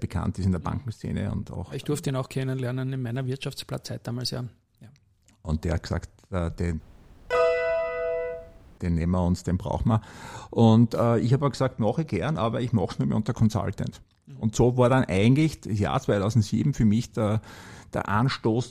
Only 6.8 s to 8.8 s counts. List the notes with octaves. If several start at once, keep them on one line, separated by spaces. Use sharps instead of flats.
B4 E5 D#6